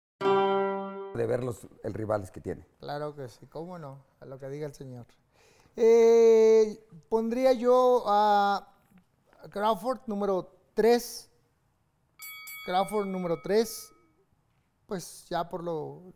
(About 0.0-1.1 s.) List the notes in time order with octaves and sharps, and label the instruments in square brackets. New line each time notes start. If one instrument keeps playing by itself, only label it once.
[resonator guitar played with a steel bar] G3 G4